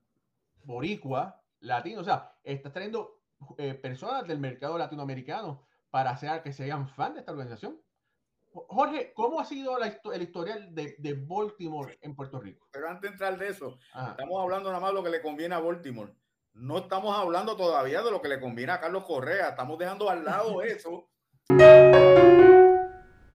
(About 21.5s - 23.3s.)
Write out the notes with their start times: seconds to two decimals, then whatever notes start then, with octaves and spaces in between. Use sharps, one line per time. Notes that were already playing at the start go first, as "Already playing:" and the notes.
Already playing: C#3 F#3
21.59 D#5
21.93 C#5
22.16 F4
22.39 F#4